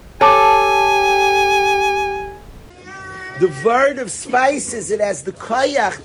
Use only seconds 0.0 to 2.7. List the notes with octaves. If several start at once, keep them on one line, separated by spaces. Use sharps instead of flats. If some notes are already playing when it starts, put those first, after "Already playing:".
G4 A4 C#5 G#5 A5 D6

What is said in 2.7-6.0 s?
The word of spices, it has the koyach